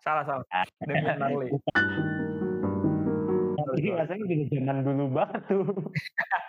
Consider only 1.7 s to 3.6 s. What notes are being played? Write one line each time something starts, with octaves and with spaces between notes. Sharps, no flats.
G2 F#6 A6
D#3
A#3
F#3
G2
D#3
A#3
F#3